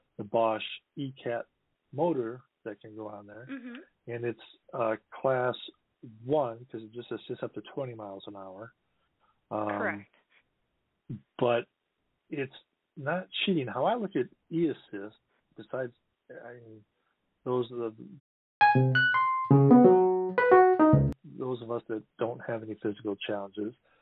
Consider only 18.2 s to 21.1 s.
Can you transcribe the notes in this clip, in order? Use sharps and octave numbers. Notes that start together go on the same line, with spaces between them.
G#5
C3
F#6
C6
C#3
B3
F#3
B4
F#4
D#4
C#2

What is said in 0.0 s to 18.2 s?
the Bosch ECAT motor that can go on there, mm-hmm. and it's uh, class one because it just assists up to 20 miles an hour. Um, Correct. But it's not cheating. How I look at e-assist, besides I mean, those of